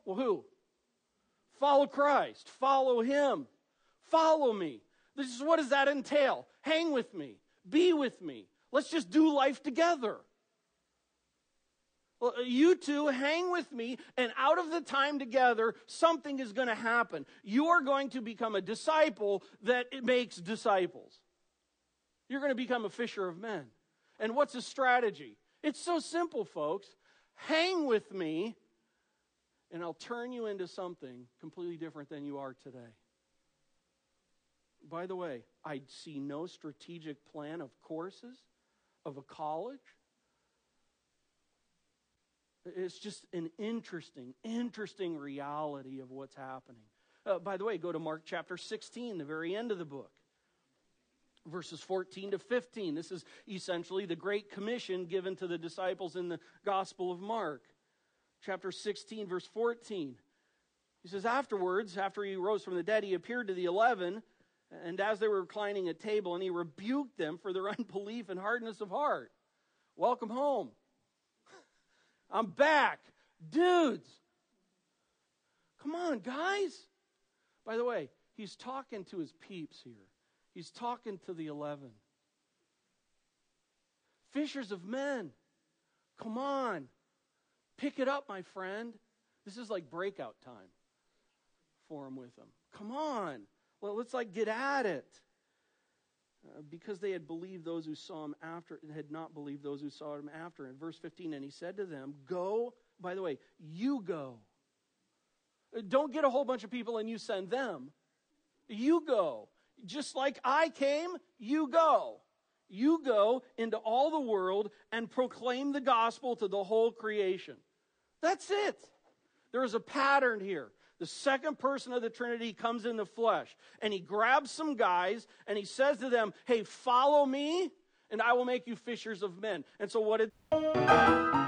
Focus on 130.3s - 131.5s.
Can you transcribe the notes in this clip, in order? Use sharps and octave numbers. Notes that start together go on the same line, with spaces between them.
D#4
B2 D3
E2 A#3 E5 G5 D#6 G6
E4 B4 E6
C#3 A#5